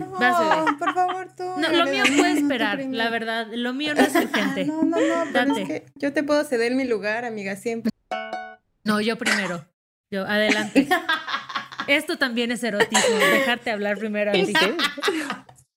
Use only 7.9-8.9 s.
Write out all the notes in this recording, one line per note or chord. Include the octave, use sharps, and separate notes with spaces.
A3 F#5
F#5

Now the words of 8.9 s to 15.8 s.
No, yo primero. Yo, adelante. Esto también es erotismo, dejarte hablar primero a ti.